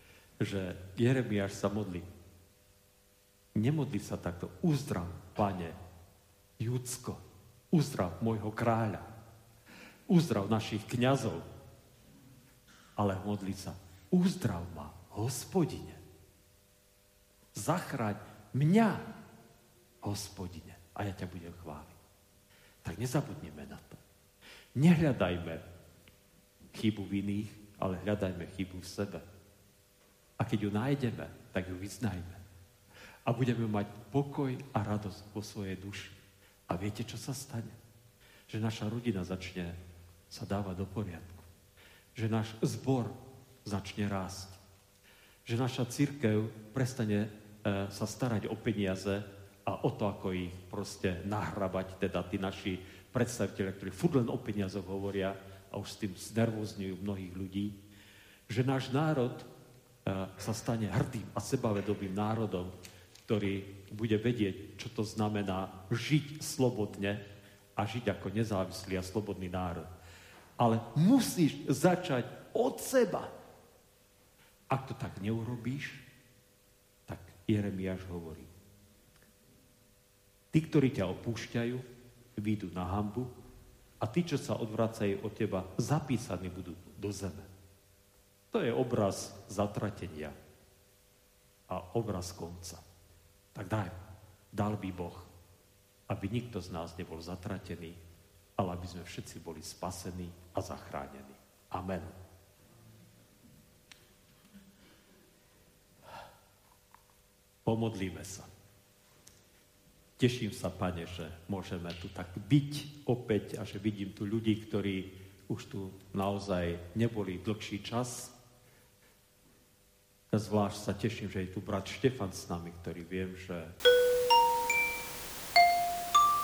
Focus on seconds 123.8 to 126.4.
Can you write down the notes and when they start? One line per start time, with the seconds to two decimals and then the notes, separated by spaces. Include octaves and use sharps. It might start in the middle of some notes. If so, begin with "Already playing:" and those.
123.85 B4
124.30 A#5
124.70 D7
125.56 F5
126.15 D6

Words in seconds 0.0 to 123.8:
že Jeremiáš sa modlí. Nemodlí sa takto. Uzdrav, pane, Judsko. Uzdrav môjho kráľa. Uzdrav našich kňazov. Ale modlí sa. Uzdrav ma, hospodine. Zachráň mňa, hospodine. A ja ťa budem chváliť. Tak nezabudnime na to. Nehľadajme chybu v iných, ale hľadajme chybu v sebe. A keď ju nájdeme, tak ju vyznajme. A budeme mať pokoj a radosť vo svojej duši. A viete, čo sa stane? Že naša rodina začne sa dávať do poriadku. Že náš zbor začne rásť. Že naša církev prestane e, sa starať o peniaze a o to, ako ich proste nahrabať, teda tí naši predstaviteľe, ktorí furt len o peniazoch hovoria a už s tým znervozňujú mnohých ľudí, že náš národ sa stane hrdým a sebavedomým národom, ktorý bude vedieť, čo to znamená žiť slobodne a žiť ako nezávislý a slobodný národ. Ale musíš začať od seba. Ak to tak neurobíš, tak Jeremiáš hovorí. Tí, ktorí ťa opúšťajú, výjdu na hambu a tí, čo sa odvracajú od teba, zapísaní budú do zeme. To je obraz zatratenia a obraz konca. Tak daj, dal by Boh, aby nikto z nás nebol zatratený, ale aby sme všetci boli spasení a zachránení. Amen. Pomodlíme sa. Teším sa, pane, že môžeme tu tak byť opäť a že vidím tu ľudí, ktorí už tu naozaj neboli dlhší čas, Zvlášť sa teším, že je tu brat Štefan s nami, ktorý viem, že